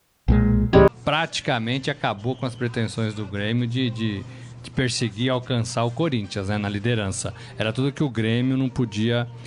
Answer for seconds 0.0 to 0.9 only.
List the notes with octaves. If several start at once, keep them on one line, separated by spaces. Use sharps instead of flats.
B1 A#2 G#3
C#2 A2 E3 G3 G#3 C#4